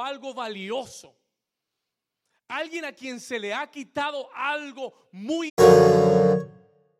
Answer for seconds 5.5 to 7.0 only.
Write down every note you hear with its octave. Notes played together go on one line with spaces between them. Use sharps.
F#2 D3 F3 C#5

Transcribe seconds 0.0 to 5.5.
algo valioso. Alguien a quien se le ha quitado algo muy